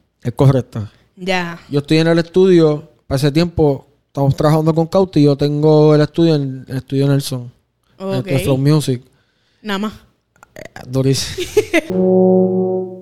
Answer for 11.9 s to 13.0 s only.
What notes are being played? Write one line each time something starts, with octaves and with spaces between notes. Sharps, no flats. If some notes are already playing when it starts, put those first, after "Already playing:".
Already playing: A#2 F#3
F#3